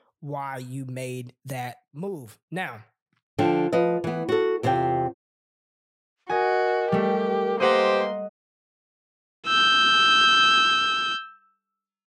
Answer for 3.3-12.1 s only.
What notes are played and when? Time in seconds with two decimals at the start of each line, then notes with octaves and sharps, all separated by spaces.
3.39 D3 F3 D4 G5
3.73 F3 B4 D#5
4.04 E3 B3
4.29 F#4 A4
4.63 E2 C3 F4 C5 G5
6.29 F#4 A#4 D#5 G#5
6.92 G3 A3 G4
7.60 A#3 G4 B4 C5 D#5 F#5 C6 A#6
9.47 E6 G6